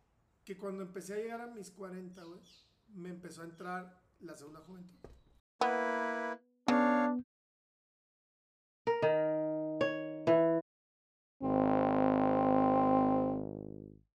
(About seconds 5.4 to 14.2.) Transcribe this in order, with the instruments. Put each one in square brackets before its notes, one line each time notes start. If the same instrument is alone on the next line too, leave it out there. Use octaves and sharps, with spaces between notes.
[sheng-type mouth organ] A#3 E4 B4 [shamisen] B3
[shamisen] C#3 [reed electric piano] B3 [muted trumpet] D4 [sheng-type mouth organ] C#5 F5
[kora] A#4
D#3
C#5
E3
[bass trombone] G#1 [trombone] C4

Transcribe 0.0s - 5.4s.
Que cuando empecé a llegar a mis 40, güey, me empezó a entrar la segunda juventud.